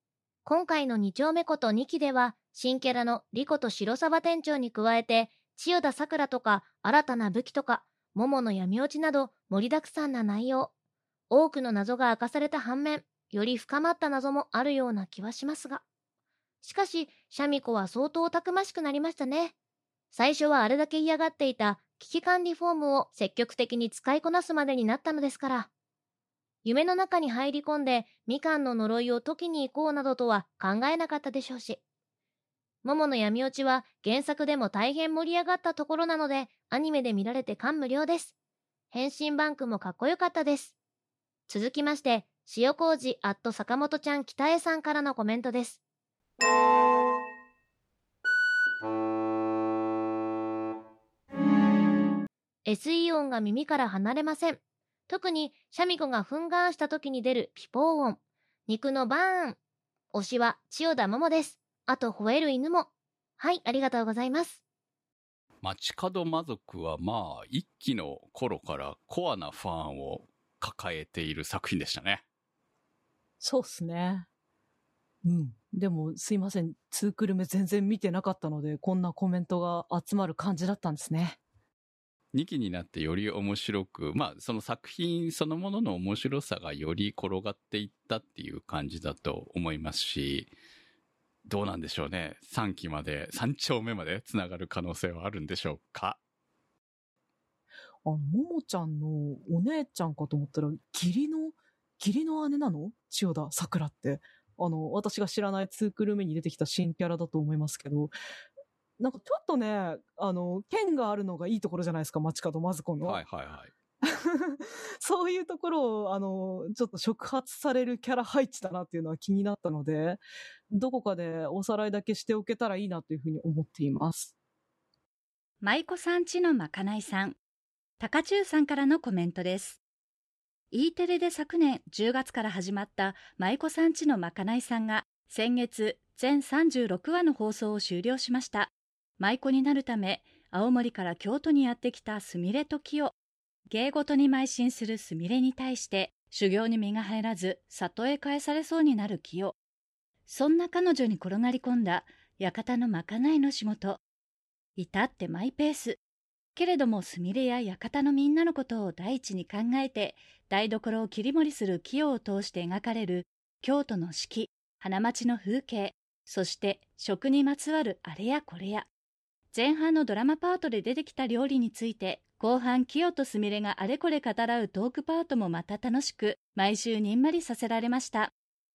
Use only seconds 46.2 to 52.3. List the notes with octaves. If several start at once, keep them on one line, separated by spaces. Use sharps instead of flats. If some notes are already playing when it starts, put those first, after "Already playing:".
A3 B3 A5 C6 A#6 E7
F#6
A2
F3 G#3 C#4 D4 G#4 C#5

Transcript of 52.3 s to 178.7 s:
SE 音が耳から離れません。特に、シャミ子が憤願した時に出るピポー音。肉のバーン。推しは千代田桃です。あと、吠える犬も。はい、ありがとうございます。街角魔族はまあ、一期の頃からコアなファンを抱えている作品でしたね。そうっすね。うん。でも、すいません。ツークルメ全然見てなかったので、こんなコメントが集まる感じだったんですね。2期になってより面白く、まあ、その作品そのものの面白さがより転がっていったっていう感じだと思いますし、どうなんでしょうね。3期まで、3丁目まで繋がる可能性はあるんでしょうか？あ、ももちゃんのお姉ちゃんかと思ったら、義理の、義理の姉なの？千代田桜って。あの、私が知らないツークルメに出てきた新キャラだと思いますけど、なんかちょっとね、あの、剣があるのがいいところじゃないですか、街角まずこの。はいはいはい。そういうところを、あの、ちょっと触発されるキャラ配置だなっていうのは気になったので、どこかでおさらいだけしておけたらいいなというふうに思っています。舞妓さんちのまかないさん、高中さんからのコメントです。E テレで昨年10月から始まった舞妓さんちのまかないさんが先月全36話の放送を終了しました。舞妓になるため青森から京都にやってきたすみれと清。芸事に邁進するすみれに対して修行に身が入らず里へ返されそうになる清。そんな彼女に転がり込んだ館のまかないの仕事。至ってマイペース。けれどもすみれや館のみんなのことを第一に考えて、台所を切り盛りする清を通して描かれる京都の四季、花街の風景、そして食にまつわるあれやこれや。前半のドラマパートで出てきた料理について、後半清とすみれがあれこれ語らうトークパートもまた楽しく、毎週にんまりさせられました。